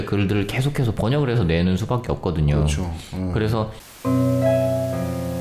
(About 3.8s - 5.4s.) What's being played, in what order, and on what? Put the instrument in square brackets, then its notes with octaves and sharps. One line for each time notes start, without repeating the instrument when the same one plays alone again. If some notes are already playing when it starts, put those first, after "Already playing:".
[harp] F#2 [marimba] B2 C4
[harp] E5 G#5
F2